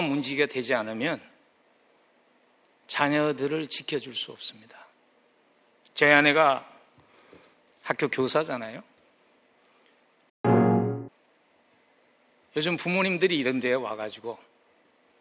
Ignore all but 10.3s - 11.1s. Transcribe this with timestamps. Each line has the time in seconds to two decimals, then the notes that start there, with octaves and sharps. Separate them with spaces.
10.44 A#2 F#3 C#4 F4 G#4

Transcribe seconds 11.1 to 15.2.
요즘 부모님들이 이런 데에 와가지고